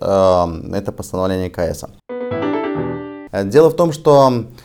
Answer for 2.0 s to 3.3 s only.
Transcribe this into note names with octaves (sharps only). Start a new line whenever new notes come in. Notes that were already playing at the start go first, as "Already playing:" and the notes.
B3
B3
A2 E3 B3 E4
D4 G4
E4 A4
D4 G4
E2 B2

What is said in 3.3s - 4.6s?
Дело в том, что